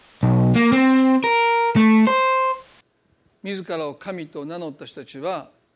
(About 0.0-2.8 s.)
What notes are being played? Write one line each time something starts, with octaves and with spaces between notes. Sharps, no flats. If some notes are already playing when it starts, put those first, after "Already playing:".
B1
A#3
C4
A#4
A3
C5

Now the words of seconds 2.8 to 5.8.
自らを神と名乗った人たちは